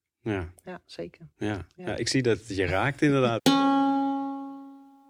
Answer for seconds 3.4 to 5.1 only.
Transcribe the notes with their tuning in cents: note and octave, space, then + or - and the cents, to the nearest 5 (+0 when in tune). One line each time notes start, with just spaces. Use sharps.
C#4 -15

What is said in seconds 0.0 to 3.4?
Ja. ja, zeker. Ja. ja. ik zie dat het je raakt inderdaad.